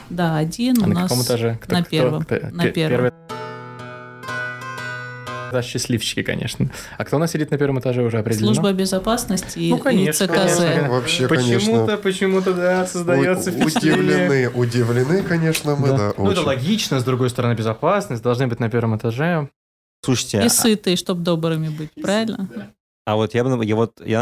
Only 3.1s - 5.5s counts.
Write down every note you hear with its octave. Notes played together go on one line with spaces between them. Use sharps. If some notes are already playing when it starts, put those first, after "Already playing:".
Already playing: E3
B2 A4
B2
C5
B2 B4
C5
B2 B4
B2 C5